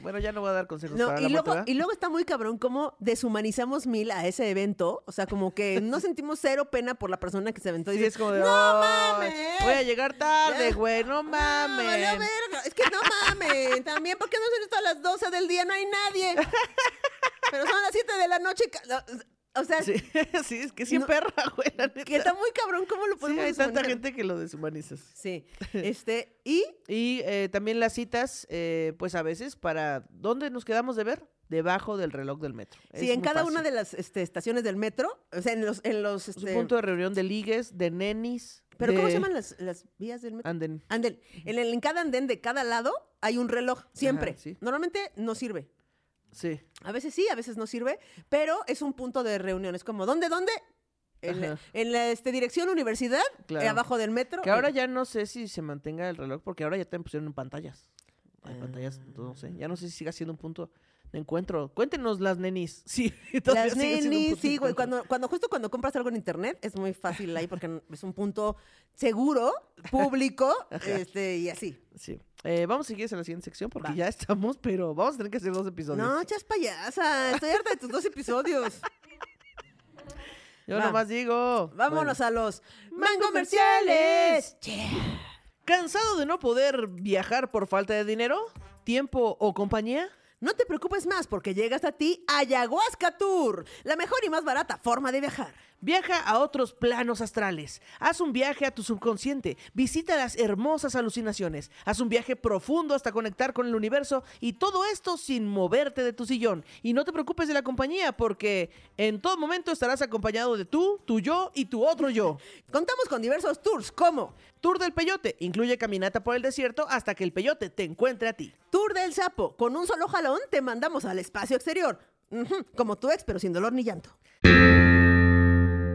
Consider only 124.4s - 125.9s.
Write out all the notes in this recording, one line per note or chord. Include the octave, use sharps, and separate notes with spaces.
F2